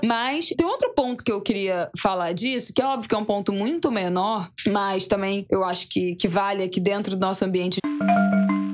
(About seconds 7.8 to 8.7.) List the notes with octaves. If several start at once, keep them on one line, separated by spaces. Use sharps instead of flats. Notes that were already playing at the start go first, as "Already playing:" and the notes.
D4
G3
F5
G3
G3
D4